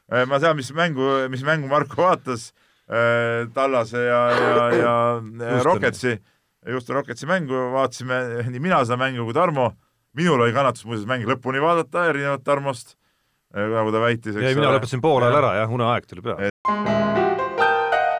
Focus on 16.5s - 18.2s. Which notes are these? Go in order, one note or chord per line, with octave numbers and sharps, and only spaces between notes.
G#3 C6
D#1 G#3 E5
F3 F#4 G4
C5
A#4 G5 A5 D#6 G6
D#5 F5 F#5 F#6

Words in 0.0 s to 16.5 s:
ma tean, mis mängu, mis mängu Marko vaatas äh,, Tallase ja, ja, ja Rocketsi, just Rocketsi mängu vaatasime, nii mina seda mängu kui Tarmo, minul oli kannatus muuseas mäng lõpuni vaadata, erinevalt Tarmost nagu ta väitis, eks ei, mina lõpetasin pool ajal ära, jah, uneaeg tuli peale.